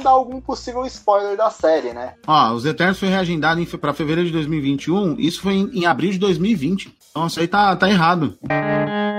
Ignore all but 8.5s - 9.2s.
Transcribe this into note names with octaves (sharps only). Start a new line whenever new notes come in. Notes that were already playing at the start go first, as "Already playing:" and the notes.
Already playing: D3 D#5 G5
G#3
G#3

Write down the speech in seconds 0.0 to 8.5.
dar algum possível spoiler da série, né? Ó, os Eternos foi reagendado pra fevereiro de 2021. Isso foi em, em abril de 2020. Então isso aí tá, tá errado.